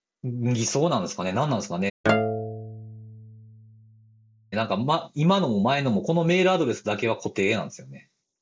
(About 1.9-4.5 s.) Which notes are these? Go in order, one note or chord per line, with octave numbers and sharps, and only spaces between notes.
A2 F5